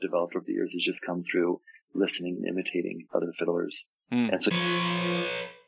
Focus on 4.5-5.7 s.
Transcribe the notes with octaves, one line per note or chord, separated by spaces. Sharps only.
F3 B4 C#5